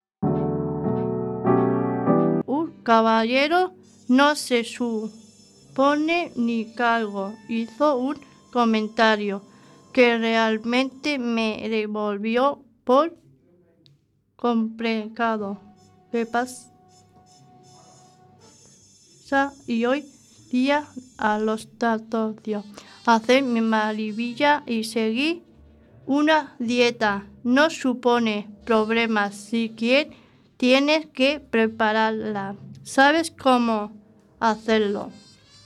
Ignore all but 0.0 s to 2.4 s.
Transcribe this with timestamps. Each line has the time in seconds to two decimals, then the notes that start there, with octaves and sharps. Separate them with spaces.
0.23 E2 D3 F#3 A3
0.84 B2 F#3 A3
1.44 B2 F#3 A3 C#4 G4
2.06 E3 G3 B3 D4 G4